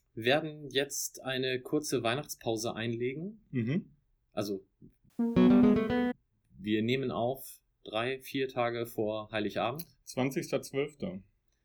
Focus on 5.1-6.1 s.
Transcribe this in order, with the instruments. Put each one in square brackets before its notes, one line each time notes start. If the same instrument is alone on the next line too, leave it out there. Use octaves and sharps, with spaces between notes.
[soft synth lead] A#3
[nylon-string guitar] F#3 [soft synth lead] B3
[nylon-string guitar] G3
G#3
A3
B3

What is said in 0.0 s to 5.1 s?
werden jetzt eine kurze Weihnachtspause einlegen. Mhm. Also